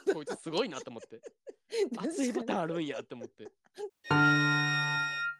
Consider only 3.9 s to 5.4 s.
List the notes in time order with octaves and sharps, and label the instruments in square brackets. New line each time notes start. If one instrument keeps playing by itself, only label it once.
[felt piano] D3 [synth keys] F6 [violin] A#6 D#7